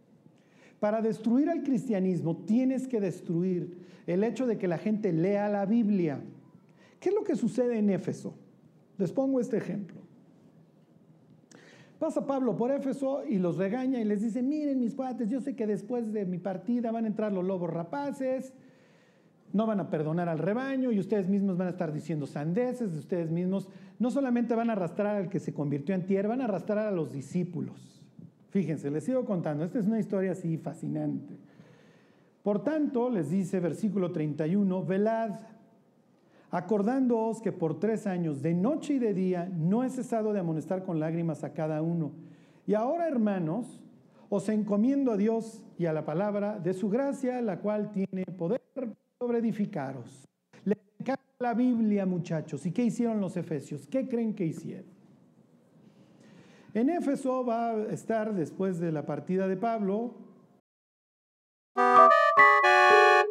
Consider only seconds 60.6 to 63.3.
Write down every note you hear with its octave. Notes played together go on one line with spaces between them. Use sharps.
B3 G4
E5 D6 D#6
D5 D#5
G#4 D5 C#6 B6
F#4 D5 G#5
G#4 A4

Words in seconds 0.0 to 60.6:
Para destruir al cristianismo tienes que destruir el hecho de que la gente lea la Biblia. ¿Qué es lo que sucede en Éfeso? Les pongo este ejemplo. Pasa Pablo por Éfeso y los regaña y les dice, miren mis cuates, yo sé que después de mi partida van a entrar los lobos rapaces, no van a perdonar al rebaño y ustedes mismos van a estar diciendo sandeces de ustedes mismos. No solamente van a arrastrar al que se convirtió en tierra, van a arrastrar a los discípulos. Fíjense, les sigo contando, esta es una historia así fascinante. Por tanto, les dice versículo 31, velad acordándoos que por tres años, de noche y de día, no he cesado de amonestar con lágrimas a cada uno. Y ahora, hermanos, os encomiendo a Dios y a la palabra de su gracia, la cual tiene poder sobre edificaros. Le la Biblia, muchachos. ¿Y qué hicieron los efesios? ¿Qué creen que hicieron? En Éfeso va a estar después de la partida de Pablo,